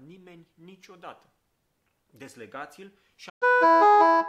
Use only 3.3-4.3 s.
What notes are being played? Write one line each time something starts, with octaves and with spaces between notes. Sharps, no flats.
B4
E4
G#4
E4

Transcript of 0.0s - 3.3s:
nimeni niciodată. Deslegați-l și